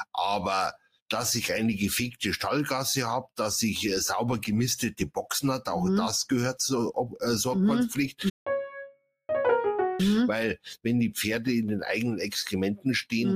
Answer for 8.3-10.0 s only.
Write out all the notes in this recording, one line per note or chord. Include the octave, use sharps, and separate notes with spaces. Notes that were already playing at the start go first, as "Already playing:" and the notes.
C#5
D#5
C#5
B4
A#4
G#4
F#4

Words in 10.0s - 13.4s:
mhm. weil wenn die Pferde in den eigenen Exkrementen stehen, mhm.